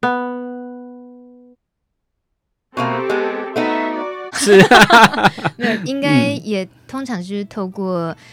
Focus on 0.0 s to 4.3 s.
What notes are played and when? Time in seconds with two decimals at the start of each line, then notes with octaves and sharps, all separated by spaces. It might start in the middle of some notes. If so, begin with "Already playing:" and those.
0.03 B3
2.77 B2 A3 A#3 C4 G4 A4
3.09 G#3 B3
3.56 A3 B3 D#4 F#4 E5
3.94 F#4 D5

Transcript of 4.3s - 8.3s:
是，那应该也。通常就是透过